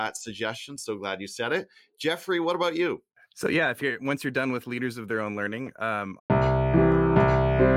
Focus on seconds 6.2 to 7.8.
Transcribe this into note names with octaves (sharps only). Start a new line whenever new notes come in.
C2
C3 E3
C2
G3 C4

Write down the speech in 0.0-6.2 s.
that suggestion. So glad you said it, Jeffrey. What about you? So yeah, if you're once you're done with leaders of their own learning, um,